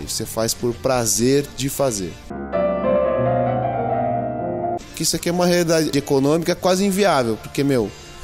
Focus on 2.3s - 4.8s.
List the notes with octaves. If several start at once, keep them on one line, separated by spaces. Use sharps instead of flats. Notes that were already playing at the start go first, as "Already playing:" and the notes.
Already playing: C#2
F#3 D5 E5
C#2 C5 D5
C#5 D#5
B2
D#5 F5
G#2 E5 F#5
F5 G5
F5
A#3 E5 F#5
E5
D#5 F5
G#2
F3
F5